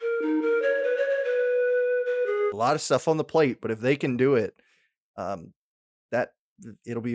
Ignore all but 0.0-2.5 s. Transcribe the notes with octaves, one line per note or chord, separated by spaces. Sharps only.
A#4
D#4
A#4
C#5
B4
C#5
C#5
B4
B4
G#4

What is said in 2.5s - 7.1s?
lot of stuff on the plate. But if they can do it, um, that it'll be